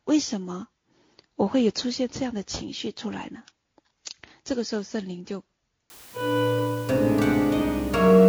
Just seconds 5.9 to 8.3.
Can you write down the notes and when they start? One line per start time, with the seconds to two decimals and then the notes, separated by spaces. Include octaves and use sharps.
6.15 A#2 D4 B4
6.89 A1 C3 G#3 A3 D4
7.18 G4 F#5
7.52 C2 D#4 D#5
7.93 F#3 A#3 A#4 C#5 E5